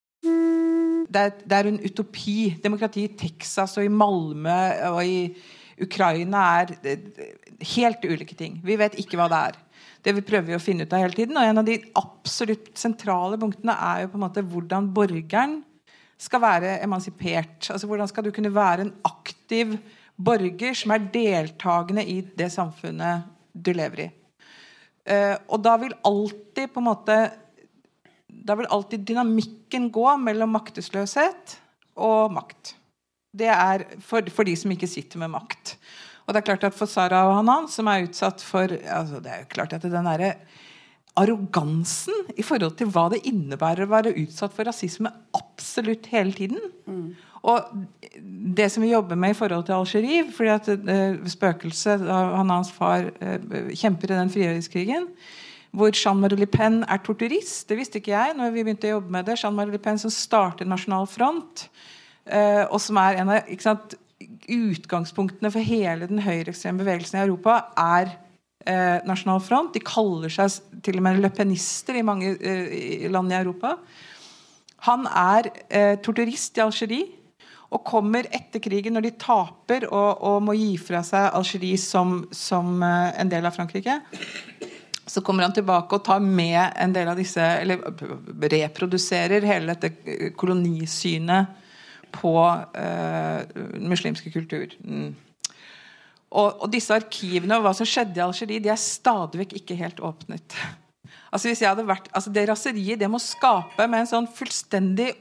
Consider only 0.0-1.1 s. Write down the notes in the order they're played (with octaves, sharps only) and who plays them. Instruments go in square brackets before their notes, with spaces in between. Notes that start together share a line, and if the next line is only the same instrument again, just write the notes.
[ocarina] E4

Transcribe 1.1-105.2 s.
Det er, det er en utopi. Demokrati i Texas og i Malmö og i Ukraina er helt ulike ting. Vi vet ikke hva det er. Det vi prøver å finne ut av hele tiden. Og en av de absolutt sentrale punktene er jo på en måte hvordan borgeren skal være emansipert. Altså Hvordan skal du kunne være en aktiv borger som er deltakende i det samfunnet du lever i. Uh, og da vil alltid på en måte Da vil alltid dynamikken gå mellom maktesløshet og makt. Det er for, for de som ikke sitter med makt. Og det er klart at For Sara og Hanan, som er utsatt for altså det er jo klart at den der arrogansen i forhold til hva det innebærer å være utsatt for rasisme absolutt hele tiden. Mm. Og det som vi jobber med i forhold til Algerie fordi at uh, Spøkelset av hans far uh, kjemper i den frigjøringskrigen hvor Jean-Marie Le Pen er torturist. Det visste ikke jeg når vi begynte å jobbe med det. Jean-Marie Le Pen som starter Nasjonal Front, uh, og som er en av sant, utgangspunktene for hele den høyreekstreme bevegelsen i Europa, er eh, Nasjonal Front. De kaller seg til og med løpenister i mange eh, land i Europa. Han er eh, torturist i Algerie og kommer etter krigen, når de taper og, og må gi fra seg Algerie som, som eh, en del av Frankrike. Så kommer han tilbake og tar med en del av disse Eller reproduserer hele dette kolonisynet på uh, muslimske kultur. Mm. Og, og, disse arkivene og hva som skjedde i Algerie, de er stadig vekk ikke helt åpnet. Altså hvis jeg hadde vært, altså Det raseriet det må skape med en sånn fullstendig